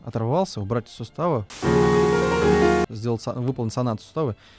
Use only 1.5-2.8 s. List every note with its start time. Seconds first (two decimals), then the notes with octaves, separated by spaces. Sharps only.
1.62 D#2 C#3 F3 F#4
1.72 G#4
1.83 F#4
1.93 G#4
2.02 F#4
2.13 A#4
2.22 C5
2.31 A#4
2.41 D#2 D#3 F#3 G#4
2.52 F#4
2.62 F4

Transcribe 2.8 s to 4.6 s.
сделать, выполнить санацию сустава.